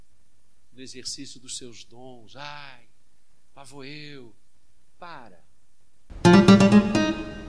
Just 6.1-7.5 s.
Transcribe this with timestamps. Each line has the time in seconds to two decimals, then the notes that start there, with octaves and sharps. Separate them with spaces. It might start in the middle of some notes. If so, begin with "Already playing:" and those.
6.25 F3
6.33 G3
6.48 G3
6.60 G3
6.72 G#3
6.95 D#4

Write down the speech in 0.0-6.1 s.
no exercício dos seus dons? Ai, lá vou eu. Para.